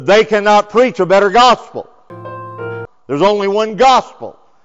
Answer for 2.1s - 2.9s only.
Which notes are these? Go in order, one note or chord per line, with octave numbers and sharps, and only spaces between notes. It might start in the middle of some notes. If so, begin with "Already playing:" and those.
Already playing: A2 F3 C5
C5
A2 F3 A#4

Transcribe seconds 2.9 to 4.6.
There's only one gospel,